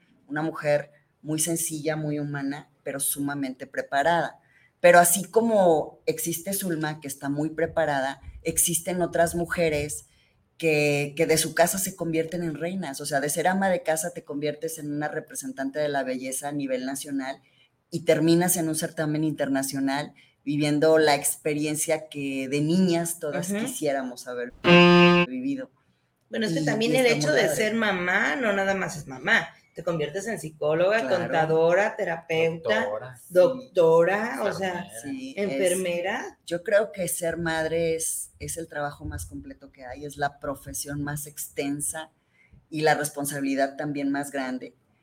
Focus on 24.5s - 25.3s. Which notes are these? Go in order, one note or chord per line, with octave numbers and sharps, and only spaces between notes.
F3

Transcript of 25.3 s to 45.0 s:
vivido. Bueno, es que también el hecho de ser mamá no nada más es mamá, te conviertes en psicóloga, contadora, terapeuta, doctora, o sea, enfermera. yo creo que ser madre es, es el trabajo más completo que hay, es la profesión más extensa y la responsabilidad también más grande.